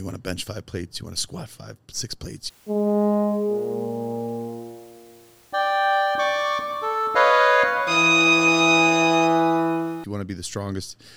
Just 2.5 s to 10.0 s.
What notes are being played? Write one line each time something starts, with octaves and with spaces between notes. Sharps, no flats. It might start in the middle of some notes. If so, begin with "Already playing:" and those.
G#3
A#2
D5 G5
D5 C#6 D6
A4
B4 C#5 D#5 F5
E3 D#6